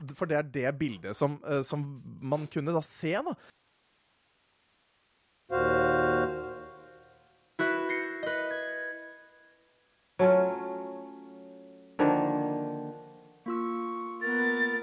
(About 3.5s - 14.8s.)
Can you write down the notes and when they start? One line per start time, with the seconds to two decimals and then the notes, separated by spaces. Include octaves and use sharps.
5.51 D#2 A#2 F#4 C5 F5
7.59 E4 F#4 B4 E5
7.89 G6 A#6 C7 C#7
8.23 B4 D#5
8.51 G#6
10.19 F#3 A3 C#4 F4
11.99 D3 D#3 F3 A#3
13.46 A#3 F4 C#6 E6
14.22 B3 A#4 A6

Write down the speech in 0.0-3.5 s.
For det er det bildet som, eh, som man kunne da se, da.